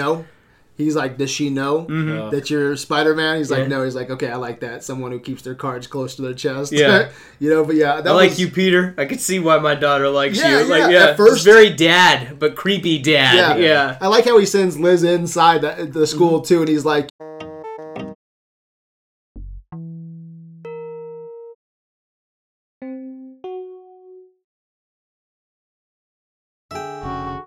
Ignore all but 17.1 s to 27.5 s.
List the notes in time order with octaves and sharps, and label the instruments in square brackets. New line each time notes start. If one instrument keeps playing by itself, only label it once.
[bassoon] D#3
[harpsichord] D#4
[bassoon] A4
D#3
[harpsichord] C2 D#4
[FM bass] F#1
E3
[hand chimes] A#4
[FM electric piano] C4
F#4
[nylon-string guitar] D3 G#4 [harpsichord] E5 G5
[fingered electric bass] F1 C#3 C#4 [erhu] F#4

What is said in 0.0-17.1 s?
know? He's like, does she know Yeah. that you're Spider Man? He's like, no. He's like, okay, I like that. Someone who keeps their cards close to their chest. Yeah. you know. But yeah, that I like was- you, Peter. I can see why my daughter likes Yeah, you. Like, yeah, yeah, at first- it's very dad, but creepy dad. Yeah. Yeah, I like how he sends Liz inside the, the school too, and he's like,